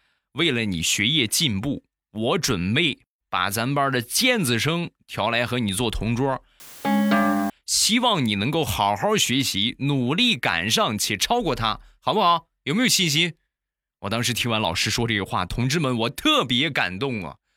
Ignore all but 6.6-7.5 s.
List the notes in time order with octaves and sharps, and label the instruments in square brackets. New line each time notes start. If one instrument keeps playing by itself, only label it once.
[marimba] G#3 [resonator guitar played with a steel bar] C#4
[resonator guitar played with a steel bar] G2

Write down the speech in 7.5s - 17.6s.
希望你能够好好学习，努力赶上且超过他，好不好？有没有信心？我当时听完老师说这个话，同志们，我特别感动啊！